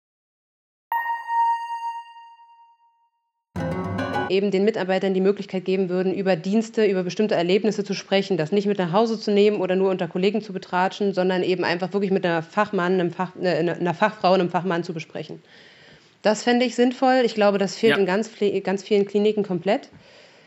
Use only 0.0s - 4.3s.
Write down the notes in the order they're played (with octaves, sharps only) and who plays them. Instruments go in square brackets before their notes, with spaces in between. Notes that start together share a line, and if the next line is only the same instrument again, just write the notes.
[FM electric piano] A#5
[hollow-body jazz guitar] F2 E3 C4
F#3
G2
C4 C#4 F#4 B4 C#5 D5
C#2 F#4 B4 G5 G#5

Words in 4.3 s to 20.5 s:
eben den Mitarbeitern die Möglichkeit geben würden, über Dienste, über bestimmte Erlebnisse zu sprechen, das nicht mit nach Hause zu nehmen oder nur unter Kollegen zu betratschen, sondern eben einfach wirklich mit einer Fachmann, einem Fach, äh, einer Fachfrau, einem Fachmann zu besprechen. Das fände ich sinnvoll. Ich glaube, das fehlt ja. in ganz, ganz vielen Kliniken komplett.